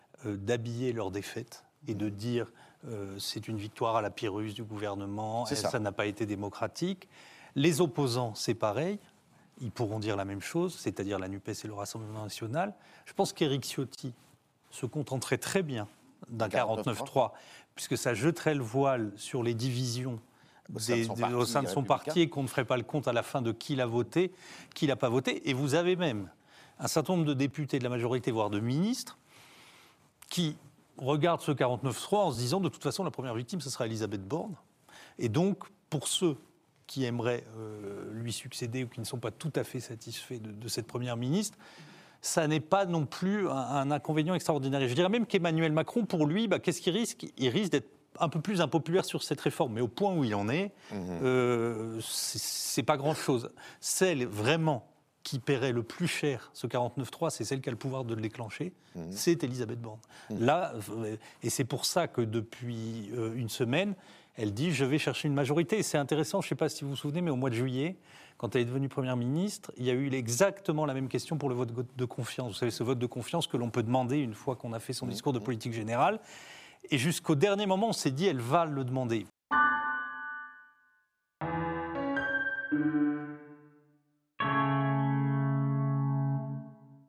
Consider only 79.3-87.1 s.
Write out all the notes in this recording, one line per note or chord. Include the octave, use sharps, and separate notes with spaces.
A5 C6 D6 F#6 G#6 A6
E2
C#4
G6
D3
C#3 A3 C#5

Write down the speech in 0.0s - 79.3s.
d'habiller leur défaite et de dire euh, c'est une victoire à la Pyrrhus du gouvernement, et ça. n'a pas été démocratique. Les opposants, c'est pareil. Ils pourront dire la même chose, c'est-à-dire la NUPES et le Rassemblement national. Je pense qu'Éric Ciotti se contenterait très bien d'un 49-3, puisque ça jetterait le voile sur les divisions Au sein de son des- parti au sein de son parti et qu'on ne ferait pas le compte à la fin de qui l'a voté, qui l'a pas voté. Et vous avez même un certain nombre de députés de la majorité, voire de ministres, qui regardent ce 49-3 en se disant de toute façon la première victime, ce sera Elisabeth Borne. Et donc, pour ceux qui aimeraient euh, lui succéder ou qui ne sont pas tout à fait satisfaits de, de cette première ministre, ça n'est pas non plus un, un inconvénient extraordinaire. Et je dirais même qu'Emmanuel Macron, pour lui, bah, qu'est-ce qu'il risque? Il risque d'être un peu plus impopulaire sur cette réforme, mais au point où il en est, euh, c'est c'est pas grand-chose. Celle vraiment qui paierait le plus cher ce 49.3, c'est celle qui a le pouvoir de le déclencher, c'est Elisabeth Borne. Là, euh, et c'est pour ça que depuis euh, une semaine, elle dit je vais chercher une majorité. C'est intéressant, je ne sais pas si vous vous souvenez, mais au mois de juillet, quand elle est devenue première ministre, il y a eu exactement la même question pour le vote de confiance. Vous savez, ce vote de confiance que l'on peut demander une fois qu'on a fait son discours de politique générale. Et jusqu'au dernier moment, on s'est dit, elle va le demander.